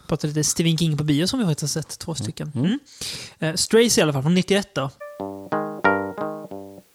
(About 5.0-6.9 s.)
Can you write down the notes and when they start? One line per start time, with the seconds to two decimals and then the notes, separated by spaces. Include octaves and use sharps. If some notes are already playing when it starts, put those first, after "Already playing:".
Already playing: D5
5.20 G2
5.52 D#3 G#3
5.84 G2 A#4
6.18 D#3 G#3
6.51 G2